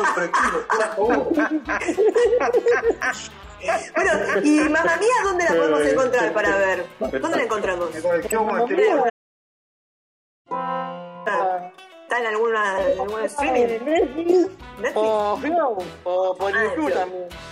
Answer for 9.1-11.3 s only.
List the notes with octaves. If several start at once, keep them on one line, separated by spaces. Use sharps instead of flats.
F3 C4 B4 C6